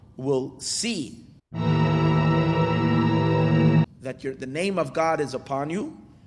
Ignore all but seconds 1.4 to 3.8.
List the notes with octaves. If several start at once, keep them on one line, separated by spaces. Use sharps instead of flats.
D#2 A2 E3 E4 A#5 E6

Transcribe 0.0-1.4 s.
will see